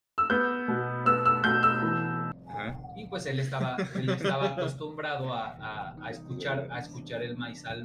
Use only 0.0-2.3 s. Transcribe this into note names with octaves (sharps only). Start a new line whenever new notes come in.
E6
B3 G6
B2
B3 E6
E6
B2 G6
E6
E3